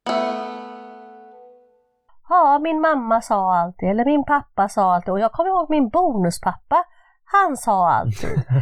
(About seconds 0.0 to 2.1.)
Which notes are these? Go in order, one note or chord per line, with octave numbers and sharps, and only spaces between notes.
A3 B3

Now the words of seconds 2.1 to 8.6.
Ja, min mamma sa alltid eller min pappa sa alltid och jag kommer ihåg min bonuspappa. Han sa alltid.